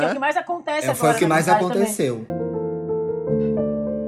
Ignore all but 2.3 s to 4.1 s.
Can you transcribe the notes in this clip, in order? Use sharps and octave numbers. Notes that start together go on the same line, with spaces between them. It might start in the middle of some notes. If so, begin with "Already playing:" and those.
Already playing: F2 E3 A#3 C5 F5
A#4
A4
A4
A#4
D2 D3 A3 C5
D5
C5